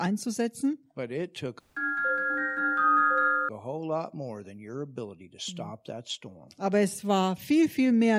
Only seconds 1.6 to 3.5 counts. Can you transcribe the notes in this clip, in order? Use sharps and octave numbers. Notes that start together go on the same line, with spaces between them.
D4 F6 G#6
F6 G#6
C5
F6 G#6
D4
G6 A#6
D4 F6 G#6
D#6 G6
D4
F6 G#6
C5
F6 G#6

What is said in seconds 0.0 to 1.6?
einzusetzen. But it took